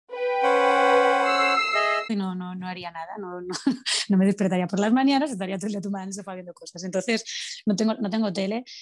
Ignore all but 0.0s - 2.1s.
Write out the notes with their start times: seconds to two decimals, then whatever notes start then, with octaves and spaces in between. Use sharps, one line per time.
0.12 B4 G5
0.43 C#4 C5 F#5
1.25 E6 C7
1.74 G#4 D#5 E5